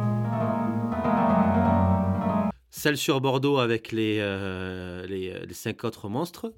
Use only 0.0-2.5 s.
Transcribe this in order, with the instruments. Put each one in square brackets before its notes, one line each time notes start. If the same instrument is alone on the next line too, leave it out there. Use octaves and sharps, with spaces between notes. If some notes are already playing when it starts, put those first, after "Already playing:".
Already playing: [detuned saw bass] A#2 [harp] G#3
[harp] A#3
A3
[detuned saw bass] A2 [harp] G#3 A#3
[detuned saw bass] A#2
A2
A#2
[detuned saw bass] F2 [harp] A3 B3
[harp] G#3 A#3
[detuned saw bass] F2 [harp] G3 A3
[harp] F#3 G#3
[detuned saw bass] F#2 [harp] A3
[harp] A#3
[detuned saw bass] F#2 [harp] G3 A3
[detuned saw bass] G2
[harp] A#3
A3
G#3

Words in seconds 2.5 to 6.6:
Celle sur Bordeaux avec les, euh, les, les cinq autres monstres.